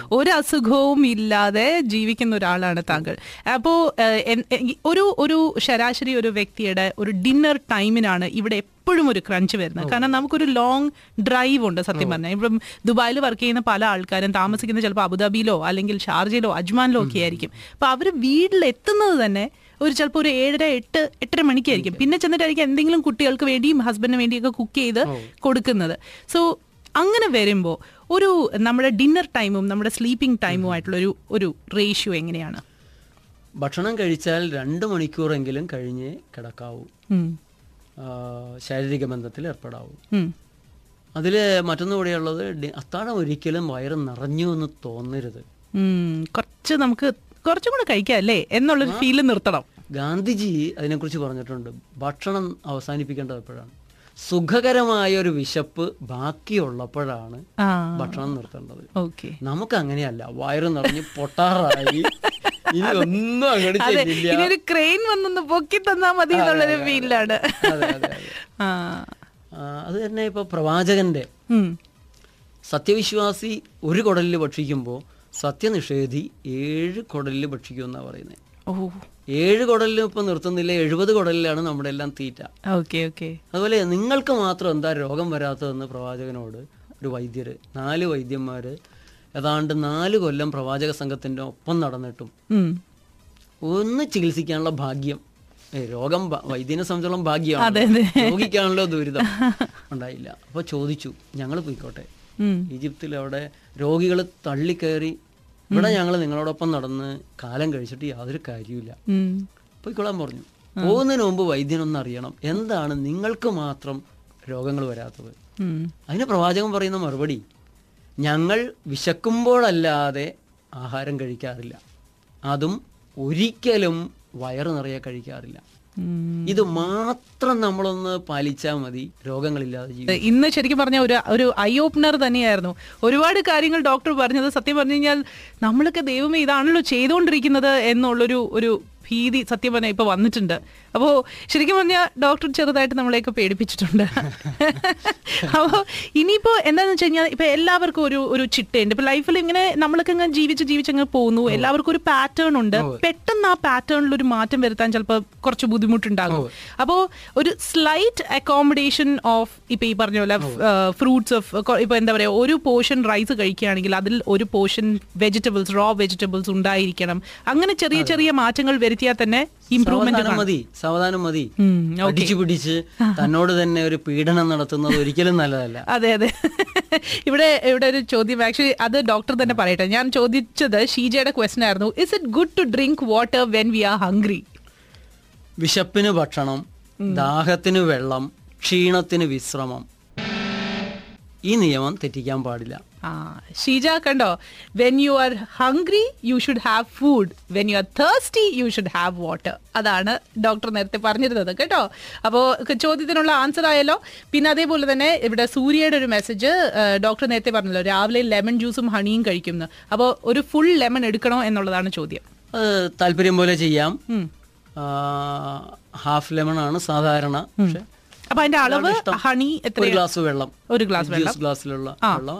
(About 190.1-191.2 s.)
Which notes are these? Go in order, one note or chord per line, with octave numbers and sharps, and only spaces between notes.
G3 A3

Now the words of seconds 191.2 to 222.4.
ഈ നിയമം തെറ്റിക്കാൻ പാടില്ല. ഷീജ കണ്ടോ? When you are hungry you should have food when you are thirsty you should have water അതാണ് ഡോക്ടർ നേരത്തെ പറഞ്ഞിരുന്നത് കേട്ടോ. അപ്പോൾ ചോദ്യത്തിനുള്ള ആൻസർ ആയല്ലോ. പിന്നെ അതേപോലെ തന്നെ ഇവിടെ സൂര്യയുടെ ഒരു മെസ്സേജ് ഡോക്ടർ നേരത്തെ പറഞ്ഞല്ലോ. രാവിലെ ലെമൺ ജ്യൂസും ഹണിയും കഴിക്കുന്നു അപ്പോൾ ഒരു ഫുൾ ലെമൺ എടുക്കണോ എന്നുള്ളതാണ് ചോദ്യം. താല്പര്യം പോലെ ചെയ്യാം. ഹാഫ് ലെമൺ ആണ് സാധാരണ. പക്ഷെ അപ്പൊ അതിന്റെ അളവ് ഹണി എത്ര ഗ്ലാസ് വെള്ളം. ഒരു ഗ്ലാസ് വെള്ളം. ജ്യൂസ് ഗ്ലാസ്സിലുള്ള വെള്ളം.